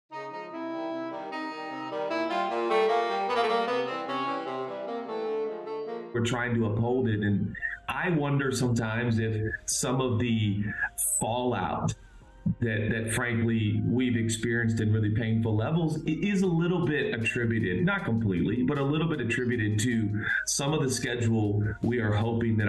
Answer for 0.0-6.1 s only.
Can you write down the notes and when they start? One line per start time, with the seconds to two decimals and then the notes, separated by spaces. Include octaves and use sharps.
0.12 C#3 D#4
0.31 F3 G#3 D#4
0.51 C3 E4
0.72 D#3 G3
0.91 C3
1.11 D#3 G3
1.30 C3 D#4
1.50 D#3 G3
1.70 C3
1.90 D#3 G3
2.09 A#2 E4
2.29 G3 F4
2.50 A#2
2.69 G3 A3
2.88 A#2 A#3
3.09 G3
3.28 A#2 B3
3.35 A#3
3.43 A3
3.48 G3 A#3
3.67 C3 B3
3.87 E3 G3 C4
4.06 C3 C#4
4.26 E3 G3
4.46 C3
4.66 E3 G3
4.86 C3 A#3
5.05 E3 G3 A3
5.25 D3
5.45 F3 G#3
5.65 D3 A3
5.84 F3 G#3 A#3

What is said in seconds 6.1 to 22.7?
are trying to uphold it. And I wonder sometimes if some of the fallout that that frankly we've experienced in really painful levels is a little bit attributed, not completely, but a little bit attributed to some of the schedule we are hoping that